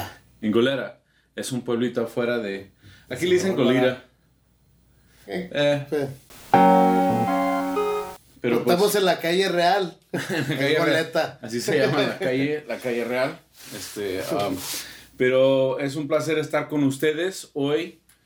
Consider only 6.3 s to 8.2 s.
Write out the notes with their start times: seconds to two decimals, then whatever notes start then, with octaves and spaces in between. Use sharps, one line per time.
6.54 F#3 A#3 C#4 F#4 A#4 G5
7.09 A#2 A3 B3
7.27 C#4 F5 C6
7.76 G#4 D#6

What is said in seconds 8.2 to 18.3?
pero pues estamos en la calle real. en la calle Goleta. Así se llama la calle, la calle real. Este, um, pero es un placer estar con ustedes hoy